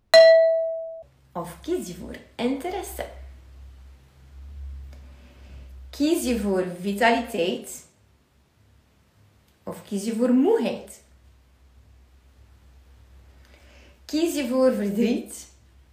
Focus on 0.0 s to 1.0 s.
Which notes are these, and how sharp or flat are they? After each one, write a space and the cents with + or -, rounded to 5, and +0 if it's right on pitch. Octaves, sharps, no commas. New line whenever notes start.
E5 -15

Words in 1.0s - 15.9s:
of kies je voor interesse? Kies je voor vitaliteit of kies je voor moeheid? Kies je voor verdriet